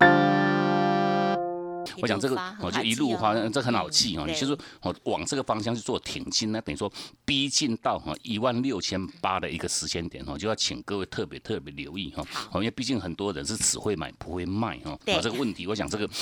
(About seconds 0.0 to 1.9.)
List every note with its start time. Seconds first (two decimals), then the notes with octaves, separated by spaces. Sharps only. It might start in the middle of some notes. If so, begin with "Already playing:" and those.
0.01 D3 F3 G3 F6 A6